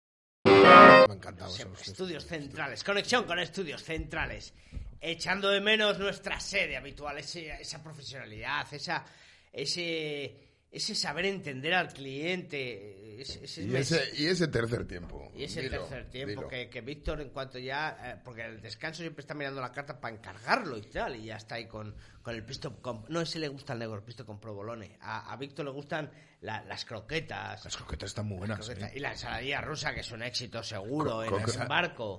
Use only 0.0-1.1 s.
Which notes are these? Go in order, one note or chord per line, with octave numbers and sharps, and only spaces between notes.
G4 B4
F2 G3 C#5 D#5
C5